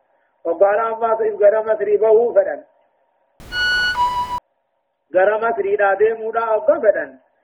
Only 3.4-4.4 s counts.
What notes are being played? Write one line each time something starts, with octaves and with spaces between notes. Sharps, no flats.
F#6
B5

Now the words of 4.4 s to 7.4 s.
غرا مسري دادي مودا أبا فدن.